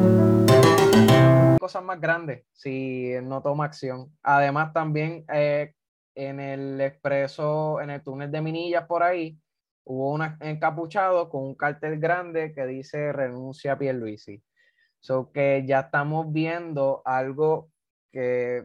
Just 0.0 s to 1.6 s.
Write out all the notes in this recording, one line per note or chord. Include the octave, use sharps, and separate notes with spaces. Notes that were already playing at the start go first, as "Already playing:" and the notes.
Already playing: A2 F#3
E4
C3 G4
E3
D#3 G4
A2
C3 E3
E3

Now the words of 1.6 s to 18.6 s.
cosas más grandes si no toma acción. Además, también eh, en el expreso, en el túnel de Minillas por ahí, hubo un encapuchado con un cartel grande que dice renuncia a Pierluisi. So que ya estamos viendo algo que